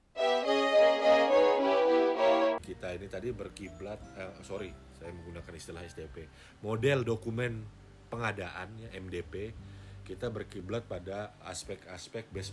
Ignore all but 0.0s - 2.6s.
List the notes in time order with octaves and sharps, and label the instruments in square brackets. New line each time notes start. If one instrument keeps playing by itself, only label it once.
[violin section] B3 G4 E5
C#4 G#4 D#5
A#3 C#4 G#4
A#3 C#4 G#4 D#5
B3 D#4 G#4 C#5
C#4 E4 G4 B4
B3 E4 G4
A#3 E4 G4 C#5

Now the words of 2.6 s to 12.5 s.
kita ini tadi berkiblat uh, sorry saya menggunakan istilah SDP model dokumen pengadaan ya MDP kita berkiblat pada aspek-aspek best